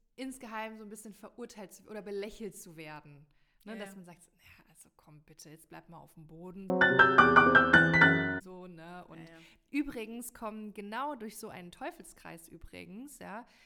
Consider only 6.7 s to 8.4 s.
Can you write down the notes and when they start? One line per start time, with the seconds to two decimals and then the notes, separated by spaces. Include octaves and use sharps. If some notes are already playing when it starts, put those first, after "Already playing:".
Already playing: F#3 C4
6.81 F#6 A6
6.90 C3
6.99 E6 G6
7.18 E2 D6 F#6
7.36 D6 F#6
7.46 C4
7.55 E6 G6
7.73 E3 F#6 A6
7.94 B6
8.01 F#2 F#6 A6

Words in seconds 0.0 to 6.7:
insgeheim so ein bisschen verurteilt oder belächelt zu werden. Ne, ja, dass man sagt, ja, also komm bitte, jetzt bleib mal auf dem Boden